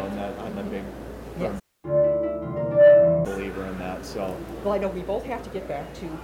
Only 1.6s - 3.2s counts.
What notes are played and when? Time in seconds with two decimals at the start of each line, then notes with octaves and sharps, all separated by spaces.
1.84 D2 D3 A3 F4
2.04 E4
2.23 E4
2.41 E2 C3 G3 F4
2.56 A#3 A#4
2.71 D4 D5
2.85 E4 E5
3.00 E2 C3 E3